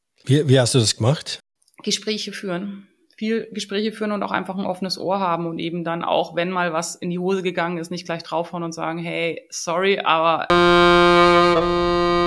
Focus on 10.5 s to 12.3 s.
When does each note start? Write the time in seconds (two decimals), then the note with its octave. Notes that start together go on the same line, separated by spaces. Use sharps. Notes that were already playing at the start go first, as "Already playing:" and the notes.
Already playing: F3
11.55 E3
11.60 F3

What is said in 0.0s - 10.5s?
Wie, wie hast du das gemacht? Gespräche führen. Viel Gespräche führen und auch einfach ein offenes Ohr haben und eben dann auch, wenn mal was in die Hose gegangen ist, nicht gleich draufhauen und sagen, hey, sorry, aber